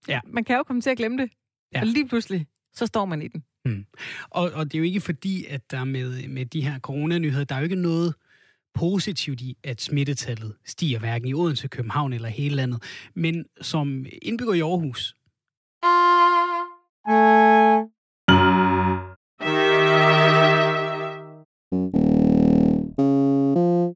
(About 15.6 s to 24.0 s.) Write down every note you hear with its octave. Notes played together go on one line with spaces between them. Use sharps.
F4
A3 G#5
F#2 F6 F#7
D#3 G4 E5
F#2
D#1
C#3
F3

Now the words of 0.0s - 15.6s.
Ja. Man kan jo komme til at glemme det. Ja. Og lige pludselig, så står man i den. Og, og det er jo ikke fordi, at der med, med de her coronanyheder, der er jo ikke noget positivt i, at smittetallet stiger hverken i Odense, København eller hele landet. Men som indbygger i Aarhus,